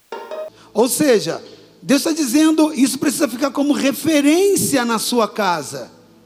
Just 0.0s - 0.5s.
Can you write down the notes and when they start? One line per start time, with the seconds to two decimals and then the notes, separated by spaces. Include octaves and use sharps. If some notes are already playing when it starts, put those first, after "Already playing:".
0.12 A#4
0.31 D#5